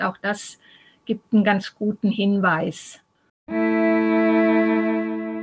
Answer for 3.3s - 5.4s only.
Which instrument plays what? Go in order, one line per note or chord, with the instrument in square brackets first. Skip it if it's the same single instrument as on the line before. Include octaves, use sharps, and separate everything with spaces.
[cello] A3 E4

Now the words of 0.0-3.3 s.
Auch das gibt einen ganz guten Hinweis.